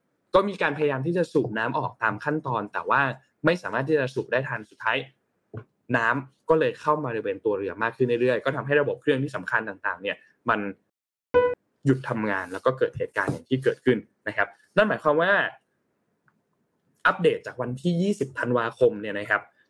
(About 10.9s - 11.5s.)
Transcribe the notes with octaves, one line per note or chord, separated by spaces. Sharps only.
B4